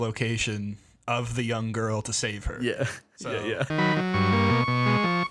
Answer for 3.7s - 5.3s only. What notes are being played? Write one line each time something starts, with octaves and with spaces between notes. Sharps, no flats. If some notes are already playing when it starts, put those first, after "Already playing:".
Already playing: D#3
F#3 B5
F#3
G2 C#6
A#3
B2
B2
G#3
F3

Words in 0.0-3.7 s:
location of the young girl to save her. Yeah. So yeah, yeah.